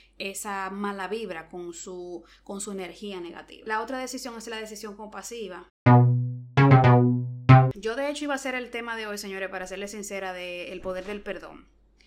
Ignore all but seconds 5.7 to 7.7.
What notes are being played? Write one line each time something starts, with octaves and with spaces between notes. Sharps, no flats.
B2
C#3
C3
B2
C3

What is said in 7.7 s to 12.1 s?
Yo de hecho iba a ser el tema de hoy, señores, para serles sincera, del el poder del perdón